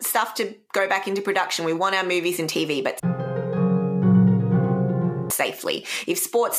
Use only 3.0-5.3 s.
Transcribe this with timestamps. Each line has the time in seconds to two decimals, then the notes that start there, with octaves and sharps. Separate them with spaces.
3.03 C3 F3 G#4
3.20 C5
3.36 A#4
3.52 C#3 F#3 G#4
4.02 A#2 F#3 F#4
4.15 F#4
4.27 A#4
4.40 G#4
4.51 C3 F3 F#4
4.64 F#4
4.89 F4
5.01 C#3 F3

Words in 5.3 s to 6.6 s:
safely. If sports